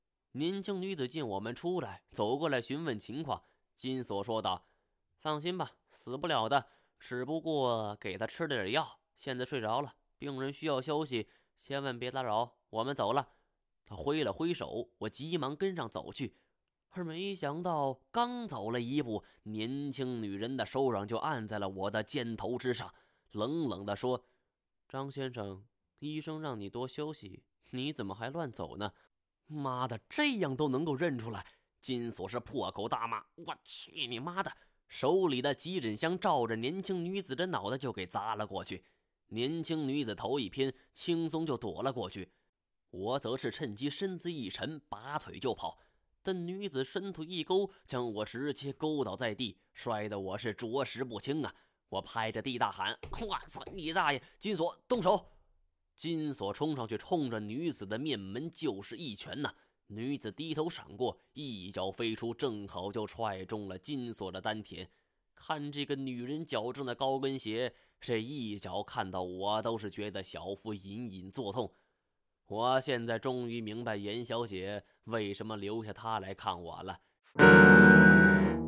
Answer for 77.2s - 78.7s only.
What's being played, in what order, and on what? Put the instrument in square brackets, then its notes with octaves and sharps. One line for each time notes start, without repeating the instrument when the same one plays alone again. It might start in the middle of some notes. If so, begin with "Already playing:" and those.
[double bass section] D#2 E3 [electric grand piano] D3 F#3 A#4 [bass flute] G3 [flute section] F#6 G6